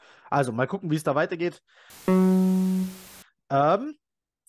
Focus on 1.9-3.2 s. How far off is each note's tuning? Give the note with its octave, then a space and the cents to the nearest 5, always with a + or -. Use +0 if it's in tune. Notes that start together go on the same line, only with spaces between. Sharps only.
F#3 +15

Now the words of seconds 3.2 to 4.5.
Ähm,